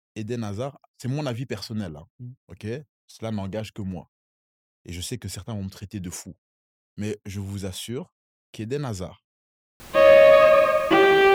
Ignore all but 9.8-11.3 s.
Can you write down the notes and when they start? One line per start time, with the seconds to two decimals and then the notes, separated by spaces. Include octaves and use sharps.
9.95 C#5 D#5
10.91 G4